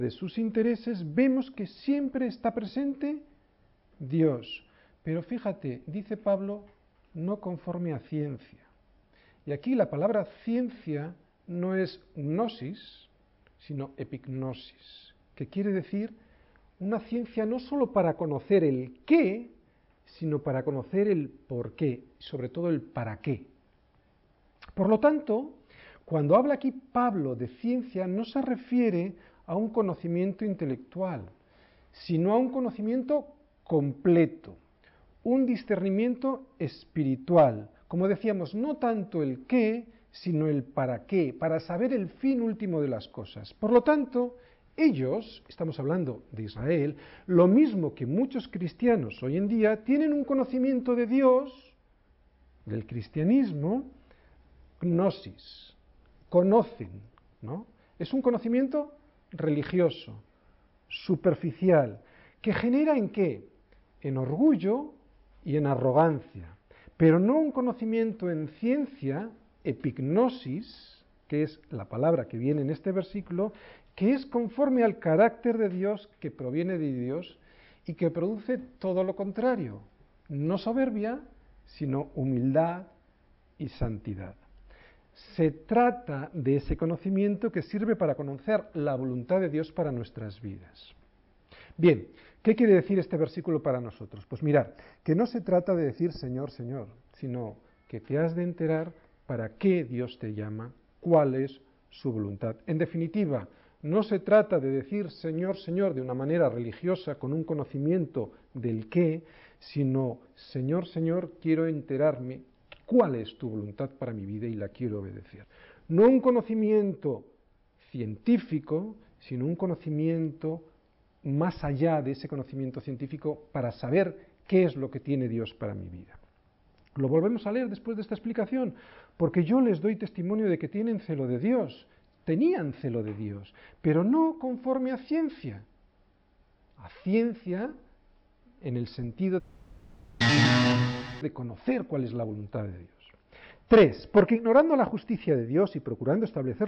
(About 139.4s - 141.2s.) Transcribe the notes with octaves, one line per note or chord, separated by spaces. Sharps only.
A#2
D3
A#2
B2